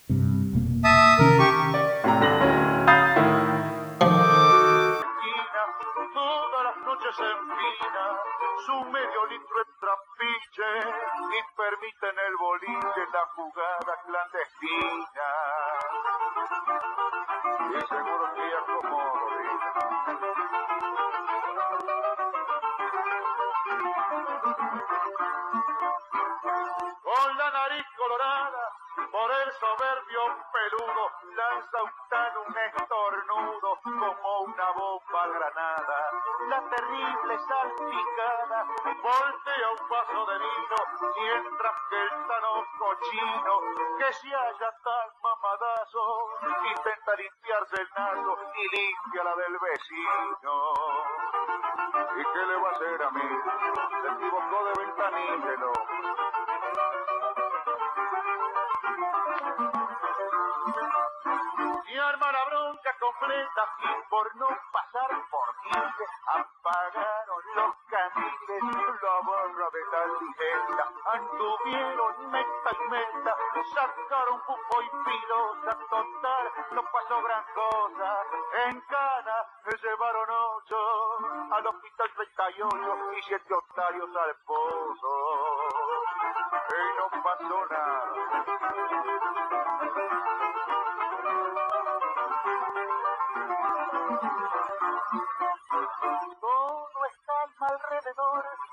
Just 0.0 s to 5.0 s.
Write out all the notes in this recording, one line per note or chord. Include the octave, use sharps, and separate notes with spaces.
G2 C3
F1 B2 A#3
E5 A5 D#6
C3 D#3 C#4 A#4
G4 C#6
D5
A2 C3 A#5
G2 D3 A#6 F#7
D1 C#4
F5 A#5 B5 D#6 G6 A6
A2 D#3 E4
D#3 F3 D#4 A4 D6
F#4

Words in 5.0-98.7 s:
esquina, todas las noches empina su medio litro en trapiche y permite en el boliche la jugada clandestina. Y seguro que por el soberbio peludo, lanza un tan un estornudo, como una bomba granada, la terrible salpicada voltea un vaso de vino, mientras que el tano cochino, que se halla tan mamadazo, intenta limpiarse el naso y limpia la del vecino. ¿Y qué le va a hacer a mí? Se equivocó de ventanígelo. La bronca completa por no pasar por Gile apagaron los camiles, la barra de la ligera, anduvieron meta y meta, sacaron bufo y pilosa, total, no pasó gran cosa, en cana se llevaron ocho, al hospital 38 y siete otarios al pozo, y no pasó nada. Alrededor,